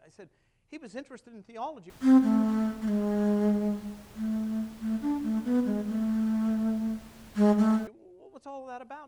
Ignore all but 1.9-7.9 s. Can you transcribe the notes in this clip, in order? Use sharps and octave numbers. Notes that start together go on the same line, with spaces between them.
C4
A3
A3
G#3
A3
A3
D4
A3
B3
G#3
A3
G#3
A3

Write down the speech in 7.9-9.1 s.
What's all that about?